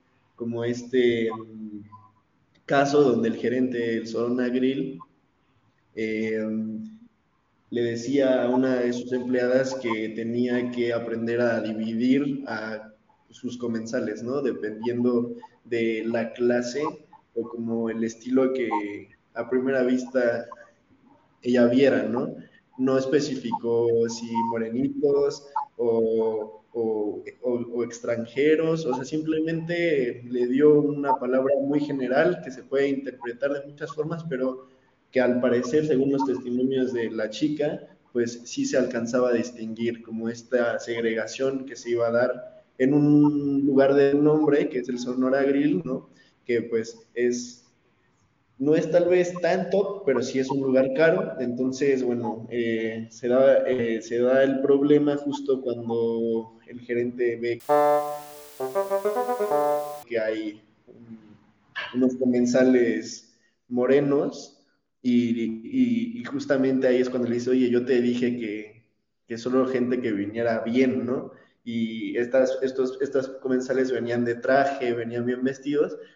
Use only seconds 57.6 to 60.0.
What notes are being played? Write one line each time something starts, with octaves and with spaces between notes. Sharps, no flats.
D3
C3
G3
G3
G#3
B3
B3
G#3
D3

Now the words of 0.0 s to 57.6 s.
como este mm, caso donde el gerente del Sorona Grill eh, le decía a una de sus empleadas que tenía que aprender a dividir a sus comensales, ¿no? Dependiendo de la clase como el estilo que a primera vista ella viera, ¿no? No especificó si morenitos o, o, o, extranjeros, o sea, simplemente le dio una palabra muy general que se puede interpretar de muchas formas, pero que al parecer, según los testimonios de la chica, pues sí se alcanzaba a distinguir como esta segregación que se iba a dar en un lugar de un hombre, que es el Sonora Grill, ¿no? Que pues es, no es tal vez tanto, pero sí es un lugar caro. Entonces, bueno, eh, se, da, eh, se da el problema justo cuando el gerente ve